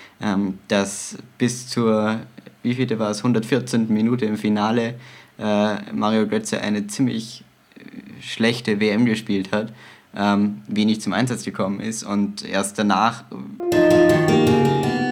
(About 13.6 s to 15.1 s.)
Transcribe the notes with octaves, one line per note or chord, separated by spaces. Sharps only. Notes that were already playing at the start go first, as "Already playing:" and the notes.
Already playing: F4
F3 D#4
F3 F4
D#3 F#4
A#3 G4
C#3
A#3
B3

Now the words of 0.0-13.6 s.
ähm, dass bis zur wie viele war es, 114. Minute im Finale äh, Mario Götze eine ziemlich äh, schlechte WM gespielt hat, ähm, wenig zum Einsatz gekommen ist und erst danach